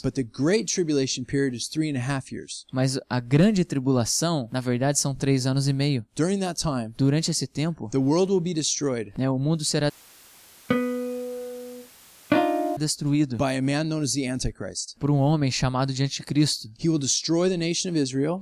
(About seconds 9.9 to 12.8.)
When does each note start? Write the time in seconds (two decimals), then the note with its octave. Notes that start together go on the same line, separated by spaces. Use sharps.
10.70 B3
12.32 D4 D#4 F4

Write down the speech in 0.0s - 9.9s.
but the great tribulation period is three and a half years. Mas a grande tribulação, na verdade, são três anos e meio. During that time, Durante esse tempo, the world will be destroyed né, o mundo será